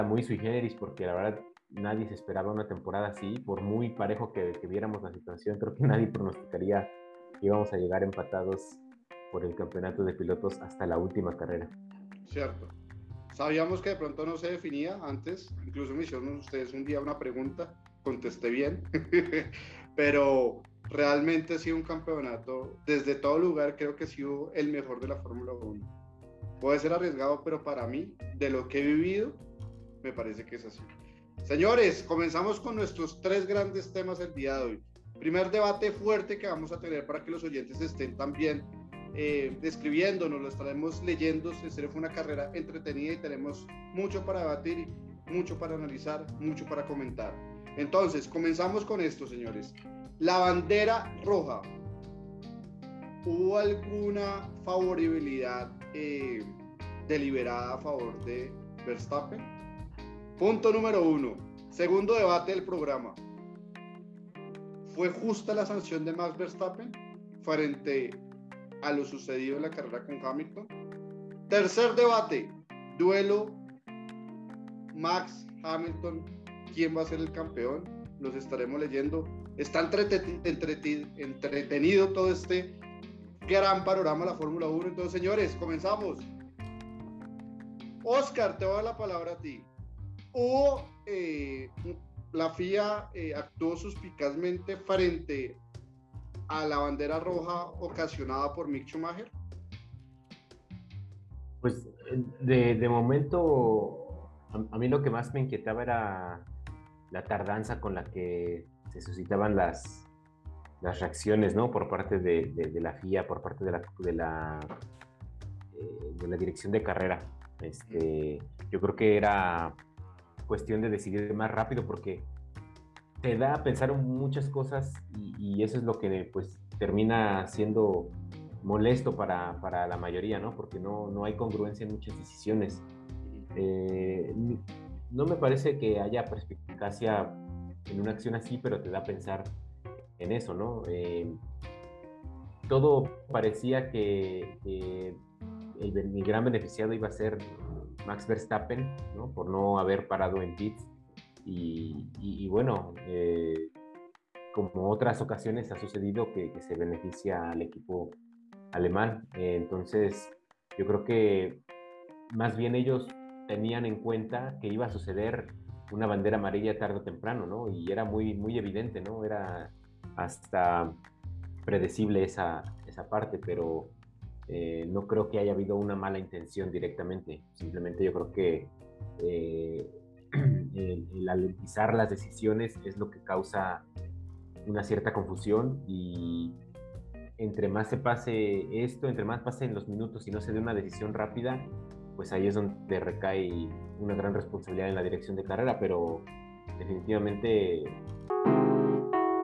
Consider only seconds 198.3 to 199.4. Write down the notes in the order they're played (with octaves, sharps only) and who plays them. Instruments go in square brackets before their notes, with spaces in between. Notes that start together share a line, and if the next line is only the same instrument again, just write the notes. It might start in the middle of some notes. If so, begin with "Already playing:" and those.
Already playing: [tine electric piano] F#4 G#4
[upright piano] C3 D#3 G#3 C4 E4
[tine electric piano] E4 F#4